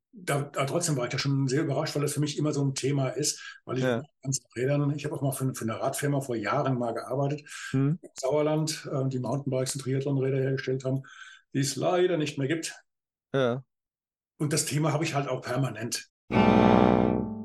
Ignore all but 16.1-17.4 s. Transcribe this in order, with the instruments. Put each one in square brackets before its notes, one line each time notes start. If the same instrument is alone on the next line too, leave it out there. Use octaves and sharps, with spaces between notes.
[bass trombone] B1 [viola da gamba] G#2 G3 A3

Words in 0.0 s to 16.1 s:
Da, da trotzdem war ich da schon sehr überrascht, weil das für mich immer so ein Thema ist, weil ich ja. ganz Rädern, ich habe auch mal für, für, eine Radfirma vor Jahren mal gearbeitet, hm. im Sauerland, äh, die Mountainbikes und Triathlonräder hergestellt haben, die es leider nicht mehr gibt. Ja. Und das Thema habe ich halt auch permanent.